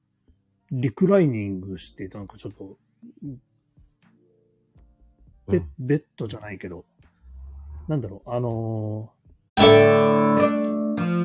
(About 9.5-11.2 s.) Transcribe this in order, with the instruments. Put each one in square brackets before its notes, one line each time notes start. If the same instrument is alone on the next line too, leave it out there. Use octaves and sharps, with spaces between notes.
[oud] A2 D3 [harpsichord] A4 E5 G5
[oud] A3 D4
F3